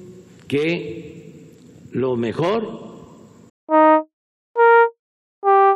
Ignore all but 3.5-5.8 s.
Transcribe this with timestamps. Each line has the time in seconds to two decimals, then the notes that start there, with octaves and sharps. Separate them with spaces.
3.71 D#4
4.57 A#4
5.45 G4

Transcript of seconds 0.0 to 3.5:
Que lo mejor